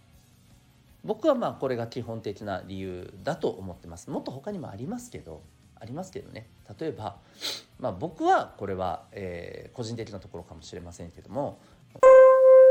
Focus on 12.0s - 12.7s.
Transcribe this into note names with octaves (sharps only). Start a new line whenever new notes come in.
C5